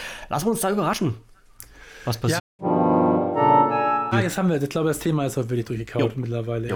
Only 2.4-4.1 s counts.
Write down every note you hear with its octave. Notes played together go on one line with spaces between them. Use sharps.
G2 B2 D#3 F3 G3
A#2 C#3 D4 A4 A#5
G#5 E6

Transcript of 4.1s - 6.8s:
Ja, jetzt haben wir, ich glaube, das Thema ist auch wirklich durchgekaut jo. mittlerweile jo.